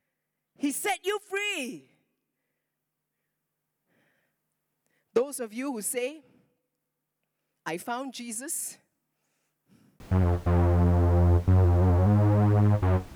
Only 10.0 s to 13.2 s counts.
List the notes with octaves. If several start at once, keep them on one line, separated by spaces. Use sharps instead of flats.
F#2
F2
F2
F#2
F2
F#2
F2
F#2
G#2
F#2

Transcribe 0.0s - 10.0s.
He set you free. Those of you who say, I found Jesus,